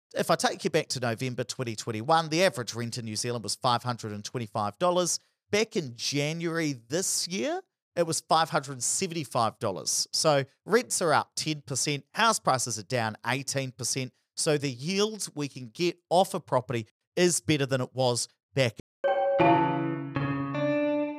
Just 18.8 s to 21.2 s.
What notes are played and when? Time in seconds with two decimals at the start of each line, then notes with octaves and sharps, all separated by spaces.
19.04 C#5 G5
19.40 C#3 E3 E4 F5 A5
20.16 C#3
20.55 D4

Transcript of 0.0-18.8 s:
if I take you back to November 2021, the average rent in New Zealand was $525. Back in January this year, it was $575. So rents are up 10%, house prices are down 18%. So the yield we can get off a property is better than it was back